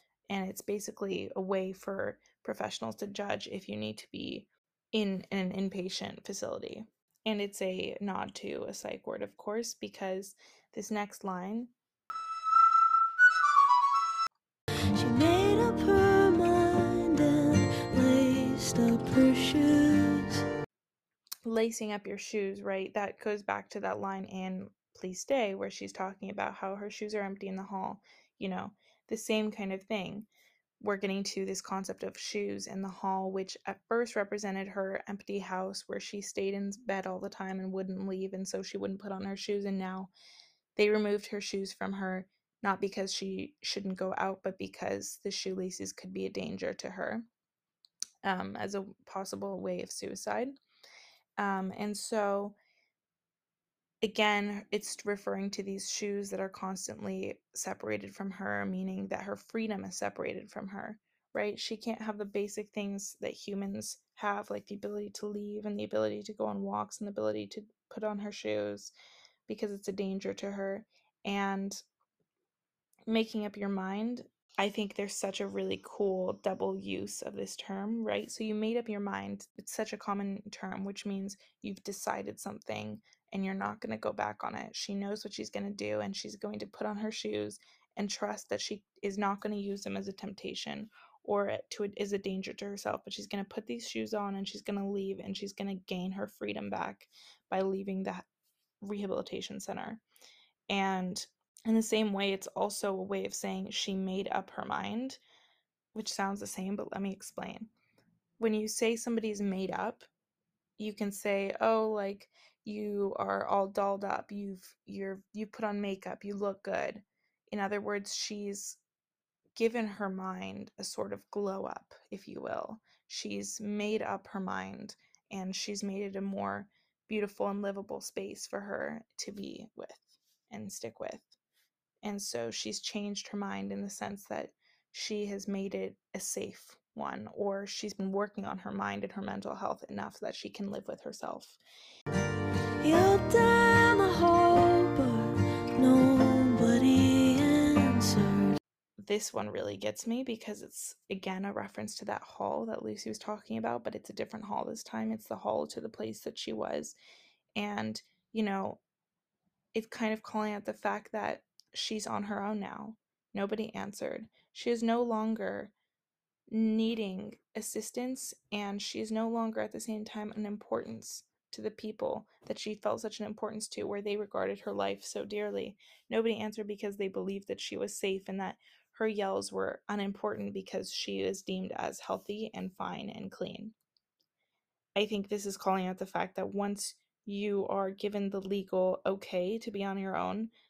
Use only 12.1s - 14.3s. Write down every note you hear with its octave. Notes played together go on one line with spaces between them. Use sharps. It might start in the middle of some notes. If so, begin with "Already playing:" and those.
Already playing: E6
F#6
E6
D6
C#6
B5
C#6
E6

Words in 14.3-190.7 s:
She made up her mind and laced up her shoes. lacing up your shoes, right? That goes back to that line in Please Stay, where she's talking about how her shoes are empty in the hall. You know, the same kind of thing. We're getting to this concept of shoes in the hall, which at first represented her empty house where she stayed in bed all the time and wouldn't leave, and so she wouldn't put on her shoes. And now they removed her shoes from her, not because she shouldn't go out, but because the shoelaces could be a danger to her um, as a possible way of suicide. Um, and so again, it's referring to these shoes that are constantly separated from her, meaning that her freedom is separated from her, right? She can't have the basic things that humans have, like the ability to leave and the ability to go on walks and the ability to put on her shoes because it's a danger to her. And making up your mind I think there's such a really cool double use of this term, right? So you made up your mind. It's such a common term, which means you've decided something and you're not going to go back on it. She knows what she's going to do and she's going to put on her shoes and trust that she is not going to use them as a temptation or to is a danger to herself, but she's going to put these shoes on and she's going to leave and she's going to gain her freedom back by leaving the rehabilitation center. And in the same way, it's also a way of saying she made up her mind, which sounds the same, but let me explain. When you say somebody's made up, you can say, "Oh, like you are all dolled up. You've you're you put on makeup. You look good." In other words, she's given her mind a sort of glow up, if you will. She's made up her mind and she's made it a more beautiful and livable space for her to be with and stick with. And so she's changed her mind in the sense that she has made it a safe one, or she's been working on her mind and her mental health enough that she can live with herself. You're down the hall, but nobody answered. This one really gets me because it's again a reference to that hall that Lucy was talking about, but it's a different hall this time. It's the hall to the place that she was. And, you know, it's kind of calling out the fact that she's on her own now. Nobody answered. She is no longer needing assistance, and she is no longer at the same time an importance to the people that she felt such an importance to, where they regarded her life so dearly. Nobody answered because they believed that she was safe and that her yells were unimportant because she was deemed as healthy and fine and clean. I think this is calling out the fact that once you are given the legal okay to be on your own,